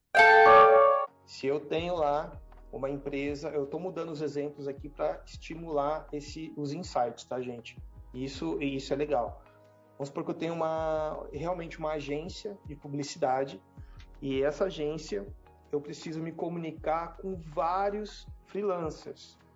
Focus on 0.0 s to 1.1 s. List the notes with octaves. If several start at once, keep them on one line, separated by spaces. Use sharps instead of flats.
A4 F5 G5
C#5 D5